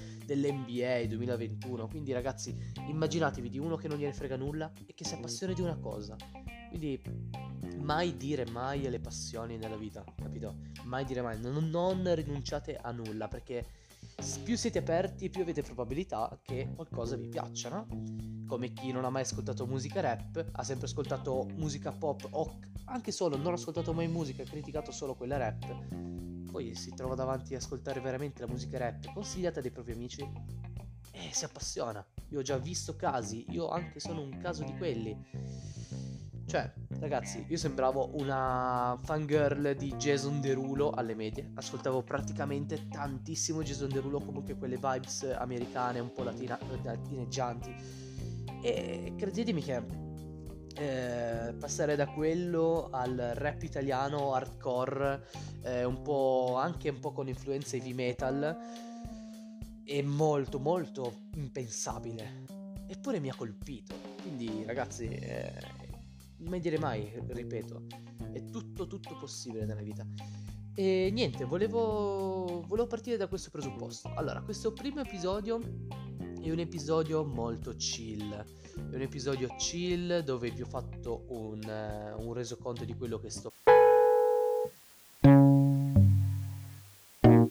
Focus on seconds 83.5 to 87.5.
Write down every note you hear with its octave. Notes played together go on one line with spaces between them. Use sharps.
A4 B4 G#5
C#3 C#4
G2
A#2 D#4 F#4